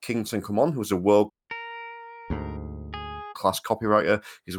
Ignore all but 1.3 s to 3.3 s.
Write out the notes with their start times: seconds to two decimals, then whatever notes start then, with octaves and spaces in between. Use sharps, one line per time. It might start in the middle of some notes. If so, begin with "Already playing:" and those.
1.51 A#4
2.30 D2 G#2
2.94 G#4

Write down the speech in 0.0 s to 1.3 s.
Kington come on, who's a world